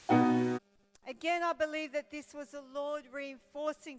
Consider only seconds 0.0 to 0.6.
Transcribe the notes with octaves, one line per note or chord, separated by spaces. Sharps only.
B2 B3 D#4 F#4